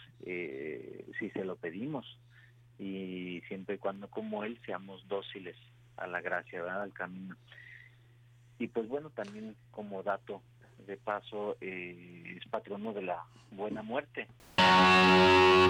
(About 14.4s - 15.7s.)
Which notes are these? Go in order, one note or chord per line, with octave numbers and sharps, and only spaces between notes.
F#2 F#3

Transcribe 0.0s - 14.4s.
eh, si se lo pedimos y siempre y cuando como Él seamos dóciles a la gracia, ¿verdad? al camino. Y pues bueno, también como dato de paso eh, es patrono de la buena muerte,